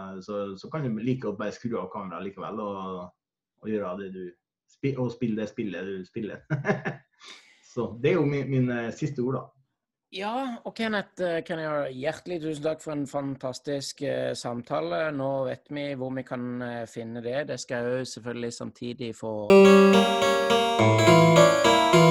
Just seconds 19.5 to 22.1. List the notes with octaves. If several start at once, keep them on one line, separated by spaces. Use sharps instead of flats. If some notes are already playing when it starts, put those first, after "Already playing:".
Already playing: G3 G4
C#4
A#3
C#4
A#3
A2
E4
E3 F4
C#4 D4
A#3 E4
E3 F4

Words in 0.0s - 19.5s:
så, så, kan du like godt bare skru av kameraet likevel og, og, gjøre det du og spille det spillet du spiller. så Det er jo min, min eh, siste ord, da. Ja, og Kenneth, eh, kan jeg hjertelig tusen takk for en fantastisk uh, samtale. Nå vet vi hvor vi kan uh, finne det. Det skal jeg jo selvfølgelig samtidig få